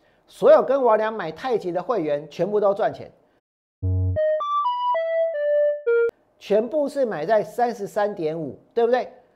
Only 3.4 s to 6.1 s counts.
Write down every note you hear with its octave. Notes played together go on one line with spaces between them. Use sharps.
F#2
D#5
D6
B5
E5
D5
A#4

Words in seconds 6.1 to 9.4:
全部是买在三十三点五，对不对？